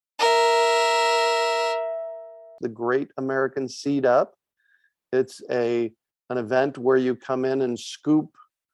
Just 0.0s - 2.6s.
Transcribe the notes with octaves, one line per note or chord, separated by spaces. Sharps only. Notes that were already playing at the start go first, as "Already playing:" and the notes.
A#4 E5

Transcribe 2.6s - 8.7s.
The Great American Seed Up. It's a an event where you come in and scoop